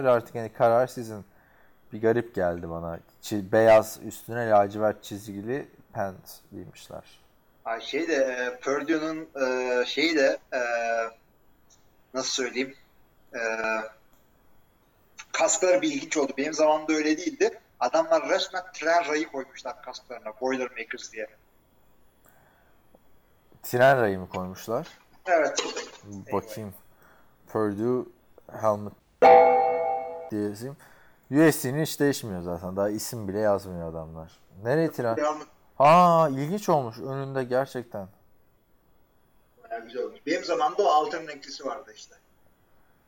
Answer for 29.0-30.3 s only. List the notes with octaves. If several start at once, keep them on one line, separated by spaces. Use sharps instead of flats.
B4 E5 G5 G#5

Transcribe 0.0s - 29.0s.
Artık hani karar sizin. Bir garip geldi bana. Çi- beyaz üstüne lacivert çizgili pant giymişler. Ay şey de e, Purdue'nun e, şeyi de e, nasıl söyleyeyim e, kaskları bir ilginç oldu. Benim zamanımda öyle değildi. Adamlar resmen tren rayı koymuşlar kasklarına. Boilermakers diye. Tren rayı mı koymuşlar? Evet. Bakayım. Purdue helmet